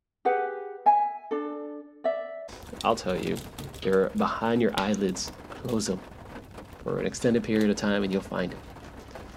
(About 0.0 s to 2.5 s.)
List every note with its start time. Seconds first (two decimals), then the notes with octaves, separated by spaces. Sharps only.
0.25 G4 G#4 B4 F#5
0.86 E5 G#5
1.31 D4 A4
2.04 D5 E5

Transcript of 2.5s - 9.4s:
I'll tell you. They're behind your eyelids. Close them for an extended period of time and you'll find them.